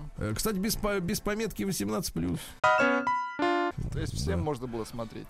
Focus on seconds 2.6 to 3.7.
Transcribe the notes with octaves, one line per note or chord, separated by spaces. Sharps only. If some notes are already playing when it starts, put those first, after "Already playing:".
D#5 F#5 B5 D#6 F6
B3 C#4 C#5 F6 E7
B5
D4 F4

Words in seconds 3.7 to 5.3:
То есть всем можно было смотреть.